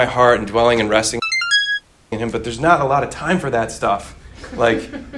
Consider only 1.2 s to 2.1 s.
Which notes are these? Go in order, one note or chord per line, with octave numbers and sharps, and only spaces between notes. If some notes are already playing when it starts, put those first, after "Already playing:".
E6
C7
F6
G#6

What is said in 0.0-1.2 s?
my heart and dwelling and resting